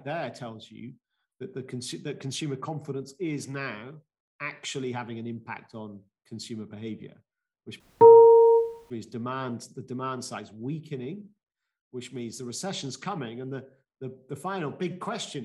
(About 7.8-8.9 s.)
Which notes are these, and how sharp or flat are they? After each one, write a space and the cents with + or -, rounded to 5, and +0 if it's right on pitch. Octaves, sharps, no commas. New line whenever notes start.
A#4 -30 A#5 +0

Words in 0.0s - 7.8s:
there tells you that the cons- that consumer confidence is now actually having an impact on consumer behavior, which